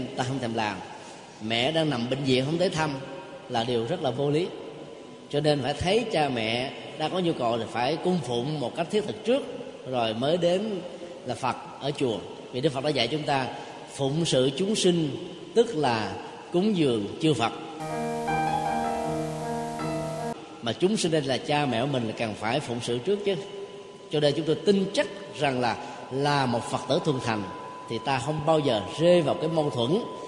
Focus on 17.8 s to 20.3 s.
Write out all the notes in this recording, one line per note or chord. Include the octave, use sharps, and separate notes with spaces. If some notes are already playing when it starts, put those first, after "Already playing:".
Already playing: D#3 G5
A#3
D#3 G5
G#5
A#3 G5
E5
D#3
A#3
D#3 E5
A#3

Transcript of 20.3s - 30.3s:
Mà chúng sinh đây là cha mẹ của mình là cần phải phụng sự trước chứ cho nên chúng tôi tin chắc rằng là là một phật tử thuần thành, thì ta không bao giờ rơi vào cái mâu thuẫn,